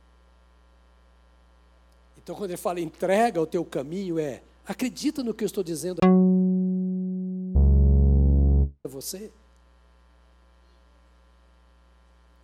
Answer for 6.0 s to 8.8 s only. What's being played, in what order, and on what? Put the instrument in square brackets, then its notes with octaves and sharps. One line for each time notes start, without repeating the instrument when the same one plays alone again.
[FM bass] F#3
[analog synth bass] C#2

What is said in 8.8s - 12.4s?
a você.